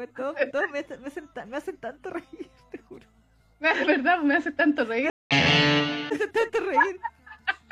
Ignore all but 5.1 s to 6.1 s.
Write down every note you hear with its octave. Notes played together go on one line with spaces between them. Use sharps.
C#3
E2
D3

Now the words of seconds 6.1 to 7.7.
Me hace tanto reír.